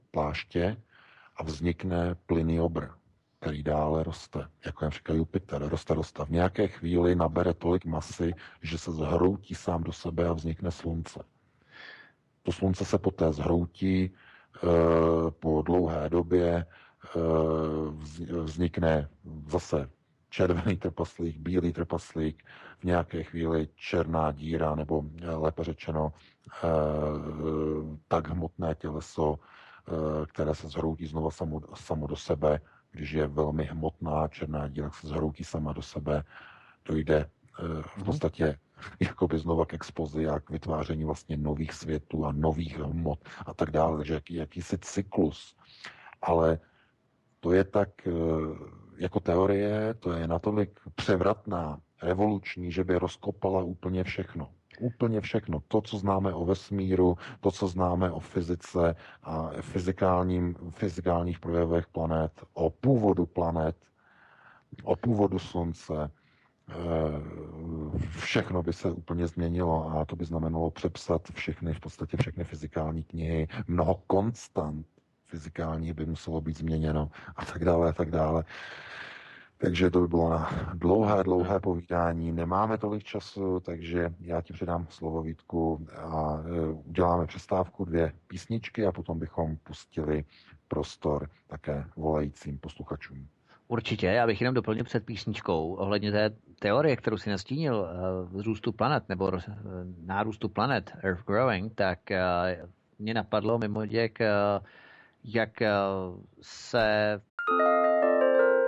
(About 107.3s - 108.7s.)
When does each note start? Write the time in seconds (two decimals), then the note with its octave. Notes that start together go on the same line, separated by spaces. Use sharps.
107.39 F6
107.47 C4 F4 A4 D#6
107.60 D#5
107.66 F5
107.84 D#5
108.02 C4 F4 A4 D5
108.21 C5
108.35 C5
108.39 A#4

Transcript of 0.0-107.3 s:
pláště a vznikne plyný obr, který dále roste, jako například Jupiter, roste, roste. V nějaké chvíli nabere tolik masy, že se zhroutí sám do sebe a vznikne slunce. To slunce se poté zhroutí e, po dlouhé době, e, vznikne zase červený trpaslík, bílý trpaslík, v nějaké chvíli černá díra, nebo eh, lépe řečeno eh, tak hmotné těleso, eh, které se zhroutí znova samo, samo do sebe, když je velmi hmotná černá díra, se zhroutí sama do sebe, dojde v mhm. podstatě jakoby znova k expozi a k vytváření vlastně nových světů a nových hmot a tak dále, takže jaký, jakýsi cyklus. Ale to je tak jako teorie, to je natolik převratná, revoluční, že by rozkopala úplně všechno. Úplně všechno. To, co známe o vesmíru, to, co známe o fyzice a fyzikálním, fyzikálních projevech planet, o původu planet, o původu slunce, eh, všechno by se úplně změnilo a to by znamenalo přepsat všechny, v podstatě všechny fyzikální knihy, mnoho konstant fyzikální by muselo být změněno a tak dále a tak dále. Takže to by bylo na dlouhé, dlouhé povídání. Nemáme tolik času, takže já ti předám slovo Vítku a e, uděláme přestávku, dvě písničky a potom bychom pustili prostor také volajícím posluchačům. Určitě, já bych jenom doplnil před písničkou ohledně té teorie, kterou si nastínil, vzrůstu planet nebo nárůstu planet, Earth Growing, tak e, mě napadlo mimo děk jak eh, se